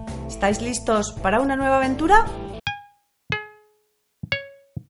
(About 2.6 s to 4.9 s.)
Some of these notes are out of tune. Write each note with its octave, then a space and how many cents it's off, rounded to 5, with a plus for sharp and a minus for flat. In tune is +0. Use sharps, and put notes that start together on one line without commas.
G#5 -30
G#4 +30
C#5 +0